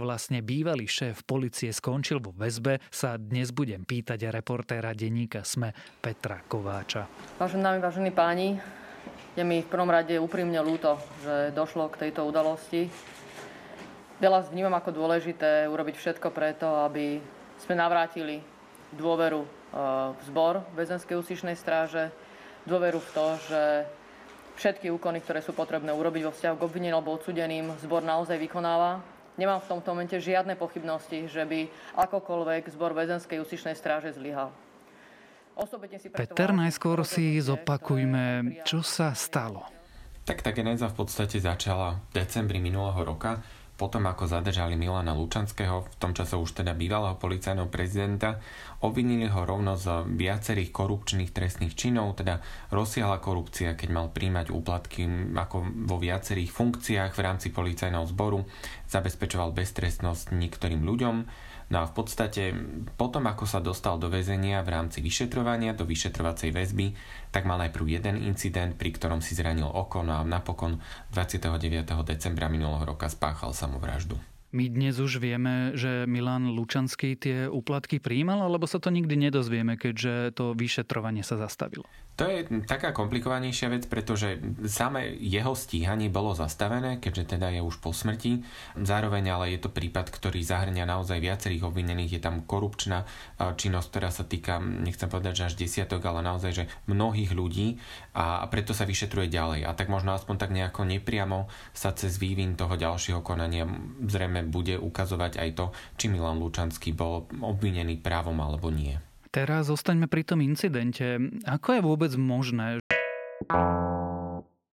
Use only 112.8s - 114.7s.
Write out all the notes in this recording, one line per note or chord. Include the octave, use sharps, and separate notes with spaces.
B4 C#5 D#5 E5
F2 E3